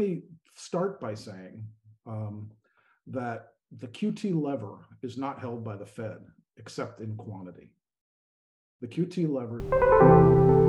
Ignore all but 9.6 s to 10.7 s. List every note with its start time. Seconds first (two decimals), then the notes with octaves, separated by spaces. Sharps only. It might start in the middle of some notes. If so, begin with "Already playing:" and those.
Already playing: F#2 D3 G4
9.72 C5
9.82 B4
9.92 A4
10.01 E2 C3 E3 G4
10.49 A4